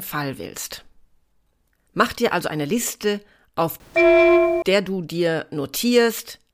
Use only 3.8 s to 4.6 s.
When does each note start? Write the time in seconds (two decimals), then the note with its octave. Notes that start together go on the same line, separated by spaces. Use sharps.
3.96 F4 E5 D7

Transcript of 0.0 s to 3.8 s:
Fall willst. Mach dir also eine Liste auf